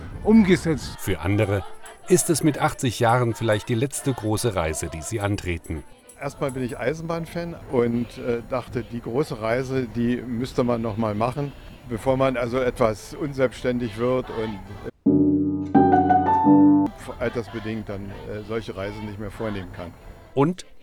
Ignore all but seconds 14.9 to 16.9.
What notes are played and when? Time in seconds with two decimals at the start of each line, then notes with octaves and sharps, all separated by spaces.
15.06 F#2 D3
15.75 F#2 D3 G5
15.92 F#5
16.10 F#5
16.26 A5
16.43 G2 D3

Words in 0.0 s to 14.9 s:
umgesetzt. Für andere ist es mit 80 Jahren vielleicht die letzte große Reise, die sie antreten. Erstmal bin ich Eisenbahnfan und äh, dachte, die große Reise, die müsste man noch mal machen bevor man also etwas unselbstständig wird und